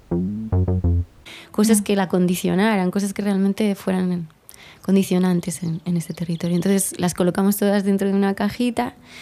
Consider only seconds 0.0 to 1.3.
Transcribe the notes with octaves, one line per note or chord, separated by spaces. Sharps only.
F2
F#2
G#2
A2
F#2
F#2
F2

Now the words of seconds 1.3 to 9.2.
Cosas Mm. que la condicionaran, cosas que realmente fueran condicionantes en, en este territorio. Entonces las colocamos todas dentro de una cajita